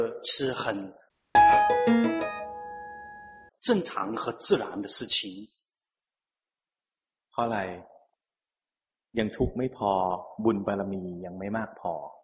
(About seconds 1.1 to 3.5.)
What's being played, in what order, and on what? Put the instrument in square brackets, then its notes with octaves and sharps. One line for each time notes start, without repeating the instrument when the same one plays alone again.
[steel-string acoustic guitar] E4 [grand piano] G#5
[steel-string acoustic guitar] D#5
B4
A#3
E4
D#5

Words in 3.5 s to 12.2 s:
正常和自然的事情。เพราะอะไรยังทุกข์ไม่พอบุญบารมียังไม่มากพอ